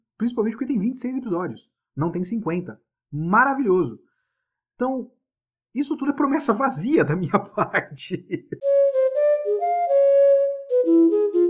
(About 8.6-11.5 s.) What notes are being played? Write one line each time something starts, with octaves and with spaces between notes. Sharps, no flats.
C#5
C5
D5
G#4
F5
C#5
B4
E4
G#4
F4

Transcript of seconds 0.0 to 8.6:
Principalmente porque tem 26 episódios. Não tem 50. Maravilhoso. Então, isso tudo é promessa vazia da minha parte.